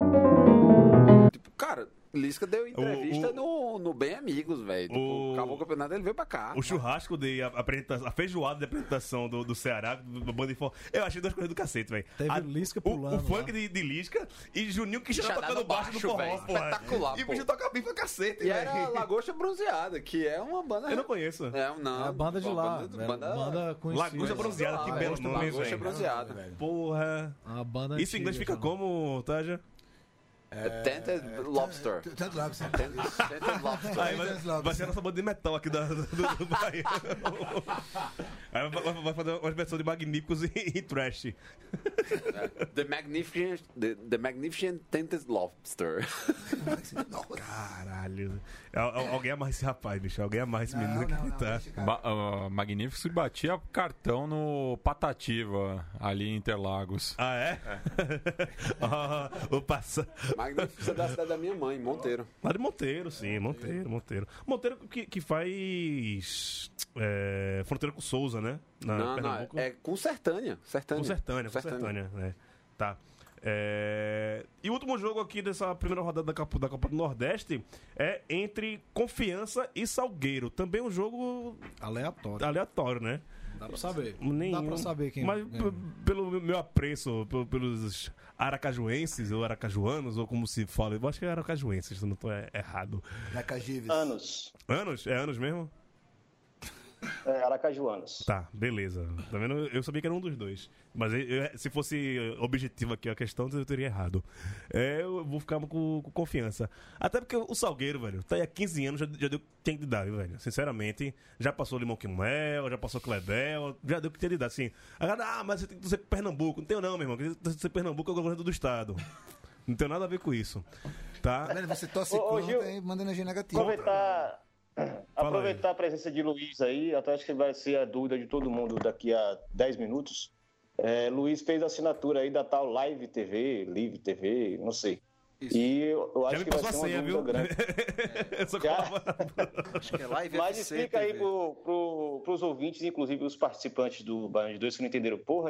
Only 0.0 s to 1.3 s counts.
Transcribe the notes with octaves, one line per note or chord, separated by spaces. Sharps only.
F#2 D4
F#2 C#4
C4
E3 B3
G#3 A#3
E3
A3
C3
B2
G#3